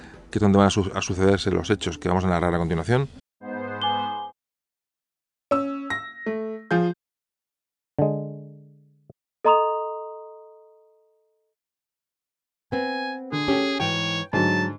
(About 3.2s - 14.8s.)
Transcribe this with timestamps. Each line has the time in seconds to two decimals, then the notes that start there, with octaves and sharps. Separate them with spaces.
3.40 G#2 B3 C5
3.82 G#5 D6 G7
5.51 C#4 E6
5.90 A#6
6.26 A3
6.71 F3 F4 G#4 G6
7.99 D3 G#3
9.45 A4 D#5 A#5 C6 D#6 F7
12.72 B3 C4 G#5
13.32 D3 G#4
13.48 C#4 G4 A4
13.80 G#2 E3 C#5 G5
14.33 G#2 D3 F#3 G#3 A5